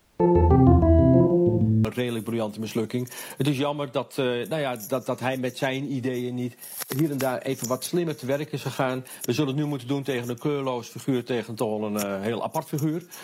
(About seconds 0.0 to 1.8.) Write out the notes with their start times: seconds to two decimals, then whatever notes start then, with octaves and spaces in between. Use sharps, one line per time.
0.20 F3 A4
0.35 E2 A4
0.51 C3 G4
0.67 E2 F4
0.82 E2 E4
0.99 C3
1.14 F3
1.30 F3
1.46 A2
1.61 A2